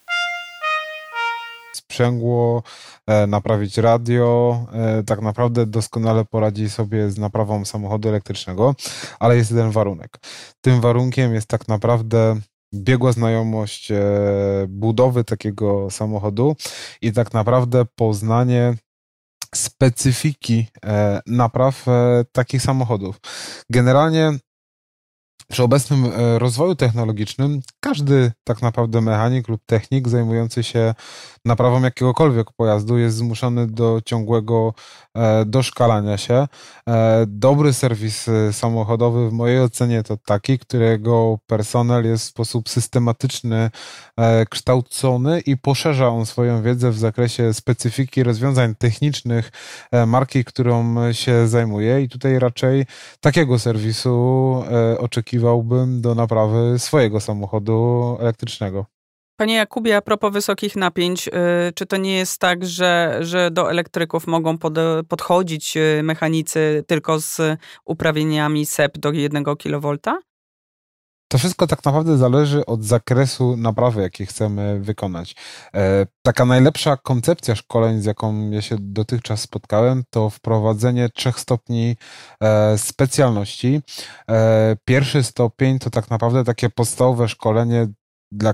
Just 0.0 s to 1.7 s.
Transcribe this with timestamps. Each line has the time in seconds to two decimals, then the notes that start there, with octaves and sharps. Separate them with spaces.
0.09 F5
0.62 D#5
1.14 A#4